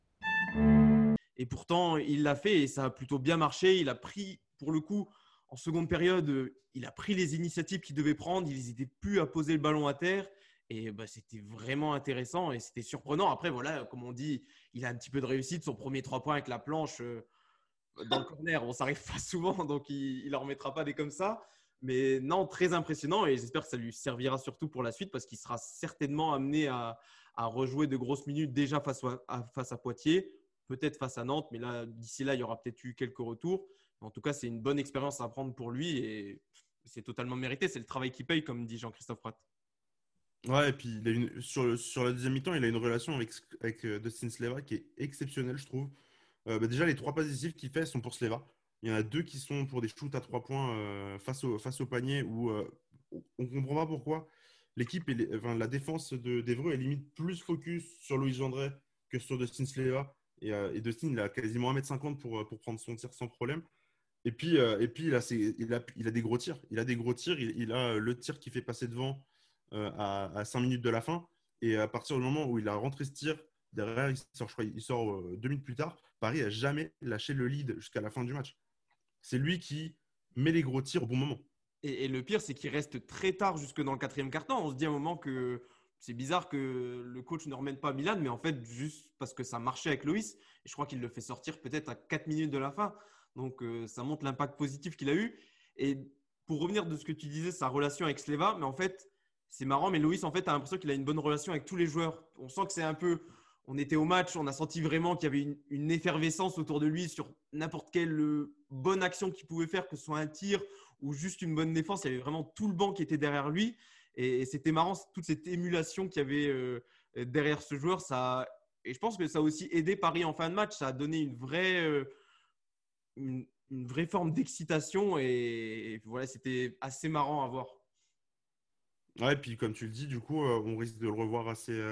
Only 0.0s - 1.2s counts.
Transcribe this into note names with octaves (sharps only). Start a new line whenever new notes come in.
A5
D2